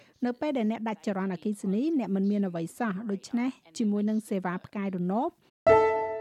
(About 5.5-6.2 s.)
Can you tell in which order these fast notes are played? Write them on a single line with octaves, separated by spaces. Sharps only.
E5 A4 A5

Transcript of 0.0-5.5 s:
នៅពេលដែលអ្នកដាច់ចរន្តអគ្គិសនីអ្នកមិនមានអ្វីសោះដូច្នេះជាមួយនឹងសេវាផ្កាយរណប